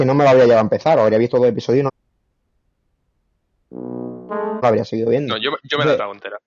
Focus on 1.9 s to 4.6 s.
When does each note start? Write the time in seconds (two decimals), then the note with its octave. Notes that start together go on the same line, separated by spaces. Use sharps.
3.71 B1
4.30 G#3 A3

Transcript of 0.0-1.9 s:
que no me lo habría llevado a empezar, o habría visto dos episodios y no